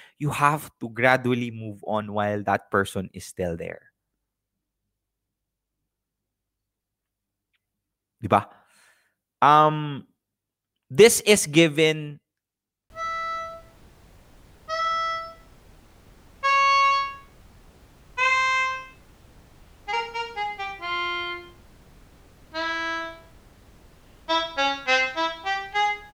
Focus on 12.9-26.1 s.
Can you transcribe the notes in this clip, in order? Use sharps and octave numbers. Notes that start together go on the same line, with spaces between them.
E5
E5
C#5
C5
G#4
A#4
A#4
G#4
G4
F4
E4
E4
C#4
C4
E4
G4
G#4